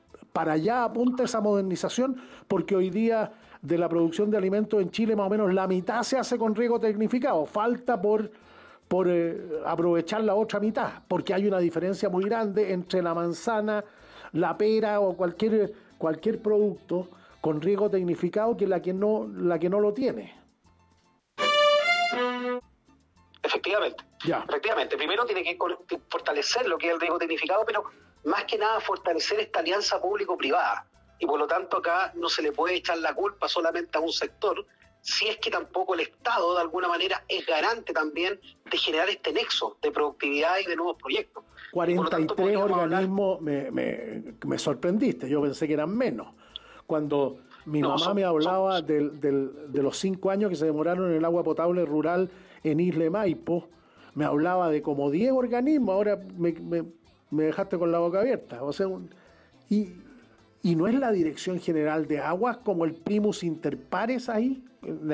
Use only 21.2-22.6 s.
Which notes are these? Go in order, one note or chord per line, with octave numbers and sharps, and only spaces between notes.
D5
F5
B3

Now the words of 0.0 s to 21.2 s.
para allá apunta esa modernización, porque hoy día de la producción de alimentos en Chile más o menos la mitad se hace con riego tecnificado, falta por, por eh, aprovechar la otra mitad, porque hay una diferencia muy grande entre la manzana, la pera o cualquier, cualquier producto con riego tecnificado que la que no, la que no lo tiene.